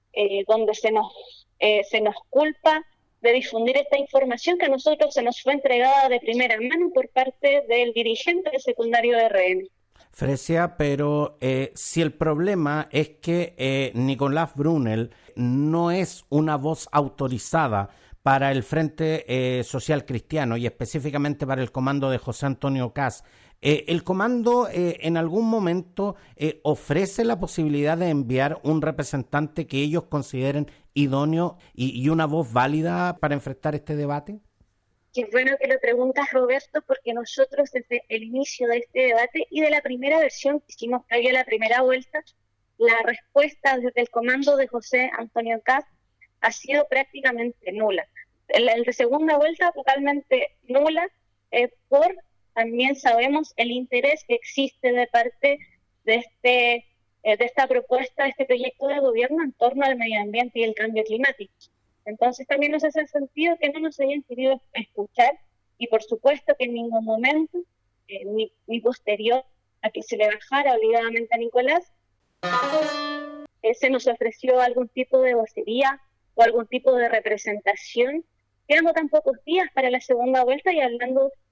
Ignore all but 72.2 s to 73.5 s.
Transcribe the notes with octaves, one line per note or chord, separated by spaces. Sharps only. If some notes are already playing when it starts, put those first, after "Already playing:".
F3
B3
C#4
D#4
D4